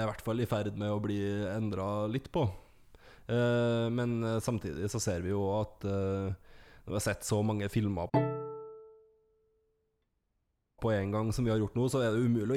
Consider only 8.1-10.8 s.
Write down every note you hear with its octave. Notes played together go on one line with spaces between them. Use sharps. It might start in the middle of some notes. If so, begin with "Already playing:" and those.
C3 E3 D4 A4 E5 A5